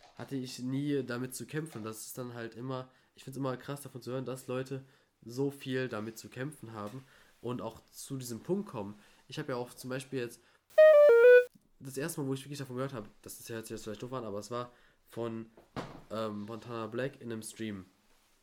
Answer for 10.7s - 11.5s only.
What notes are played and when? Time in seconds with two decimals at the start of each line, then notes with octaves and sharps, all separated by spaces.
10.78 D#5
10.93 D5
11.09 A#4
11.24 B4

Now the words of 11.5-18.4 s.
das erste Mal, wo ich wirklich davon gehört habe, das ist ja jetzt vielleicht doof an, aber es war von ähm, Montana Black in einem Stream.